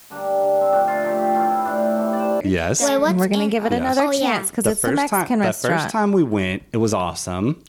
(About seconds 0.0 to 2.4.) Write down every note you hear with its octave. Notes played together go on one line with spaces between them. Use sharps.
D3 G3 A#3 D4
D3 G3 A#3
C4
A#2 F3 A3 D4
F4
A#2 F3 A3 G4
G4
A2 E3 A3 F4
E4
A2 E3 A3 D4
C3 E3 A3
D5
C5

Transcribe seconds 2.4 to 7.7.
Yes. Wait, what's We're gonna in- give it Yes. another Oh, yeah. chance because it's the Mexican time, restaurant. The first time we went, it was awesome.